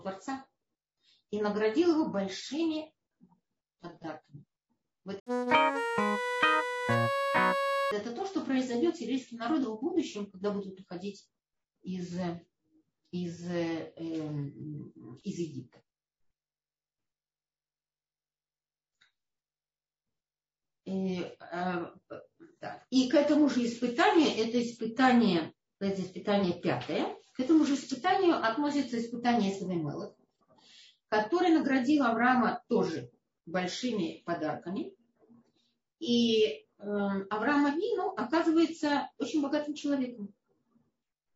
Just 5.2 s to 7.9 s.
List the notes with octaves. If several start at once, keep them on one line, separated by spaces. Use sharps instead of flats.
B3
B3
C#4 D#4 A#4 D#5
A#4
G#3 B4
D#4 A#4 D#5
A#2 C#5
F#3 B3 D#4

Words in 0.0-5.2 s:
Творца и наградил его большими подарками. Вот